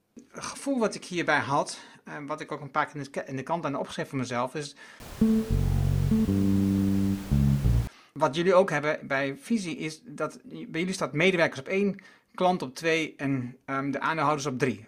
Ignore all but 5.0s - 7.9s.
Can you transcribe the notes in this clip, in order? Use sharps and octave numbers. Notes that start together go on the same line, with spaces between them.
A3
F#1
A3
G2
C#2
A#1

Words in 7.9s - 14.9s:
wat jullie ook hebben bij Visie is dat bij jullie staat medewerkers op één, klant op twee en um, de aandeelhouders op drie.